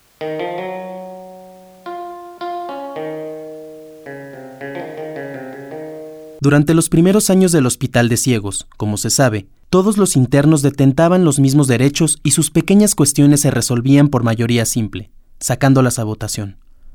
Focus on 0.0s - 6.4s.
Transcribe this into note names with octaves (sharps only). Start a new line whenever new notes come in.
D#3
F3
F#3
F4
F4
C#4
D#3
C#3
C3
C#3
F3
D#3
D#3
C#3
C3
C#3
D#3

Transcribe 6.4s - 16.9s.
Durante los primeros años del Hospital de Ciegos, como se sabe, todos los internos detentaban los mismos derechos y sus pequeñas cuestiones se resolvían por mayoría simple, sacándolas a votación.